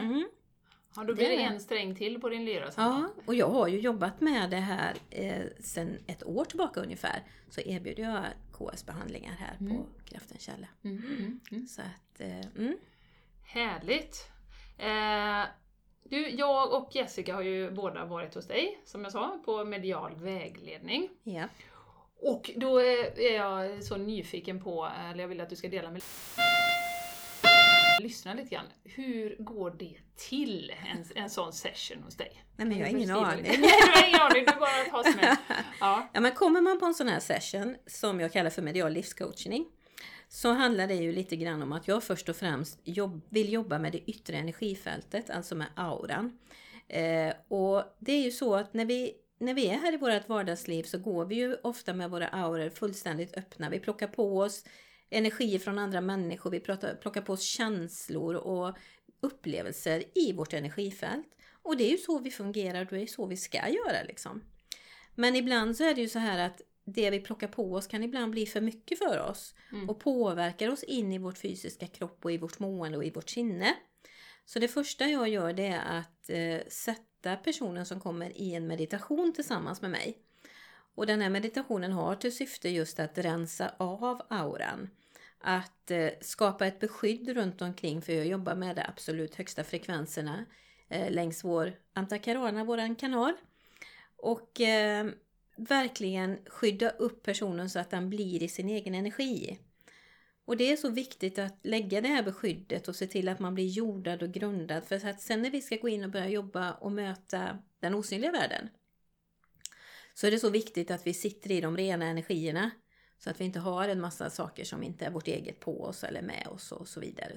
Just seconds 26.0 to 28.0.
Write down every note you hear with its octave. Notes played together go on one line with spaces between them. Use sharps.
F5
F5